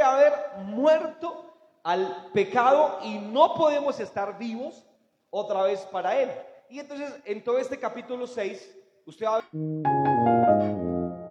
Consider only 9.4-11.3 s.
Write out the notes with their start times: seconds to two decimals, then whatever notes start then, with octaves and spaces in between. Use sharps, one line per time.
9.54 D#3
9.84 C#3 G#5
10.05 G#5
10.16 A#2
10.26 F5
10.43 F5
10.47 G#2 D#5
10.79 F2